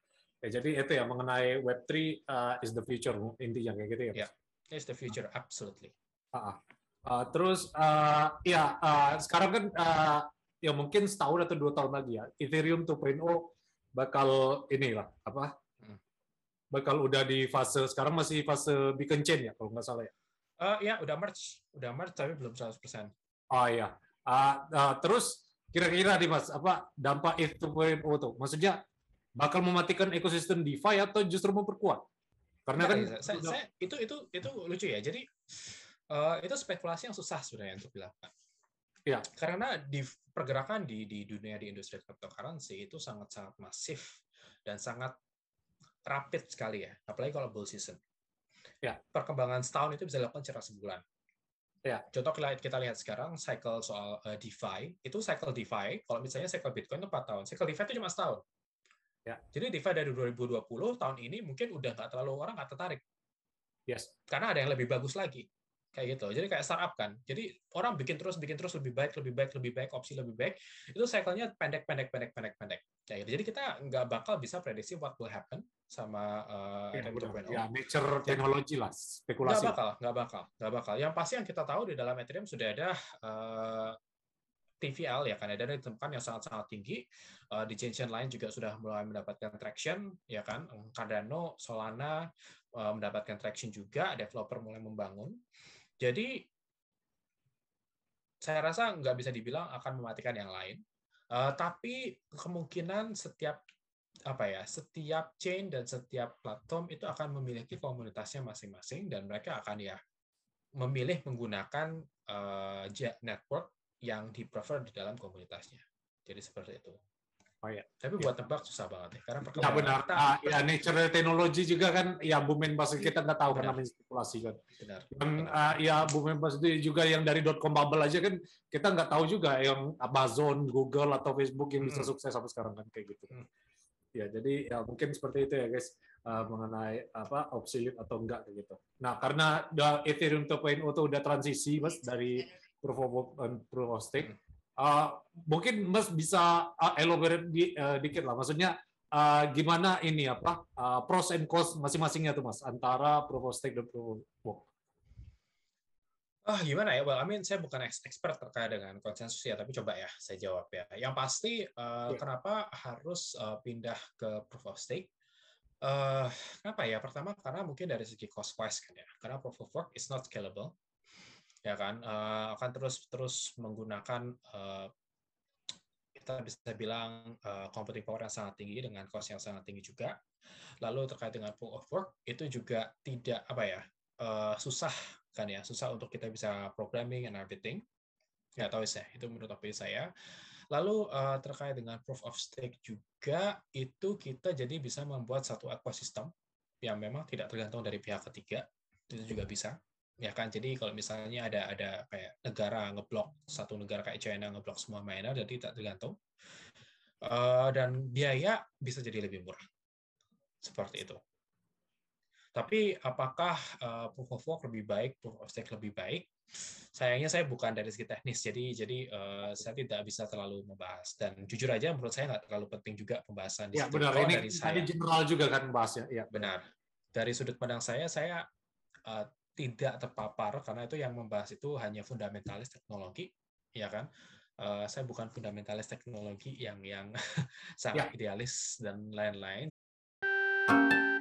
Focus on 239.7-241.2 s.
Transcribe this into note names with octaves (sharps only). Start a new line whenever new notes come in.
G4
A3 A#3 C#4
A5